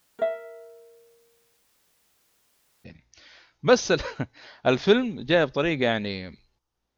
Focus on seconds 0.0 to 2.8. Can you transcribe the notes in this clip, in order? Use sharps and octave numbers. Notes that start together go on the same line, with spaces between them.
A#4 E5